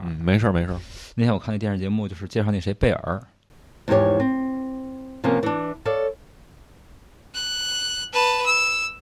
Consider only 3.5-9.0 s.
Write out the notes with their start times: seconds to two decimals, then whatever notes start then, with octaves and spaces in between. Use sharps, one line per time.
3.88 E2 G#2 F3 D#4 G4 C#5
4.20 C4
5.24 C3 F3 A#3 B3 C#4
5.43 E3 D4
5.85 A4 C#5 D5 F5
7.34 F#6
8.13 B4 A5
8.46 E6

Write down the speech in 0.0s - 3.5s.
嗯，没事儿没事儿。那天我看那电视节目，就是介绍那谁贝尔，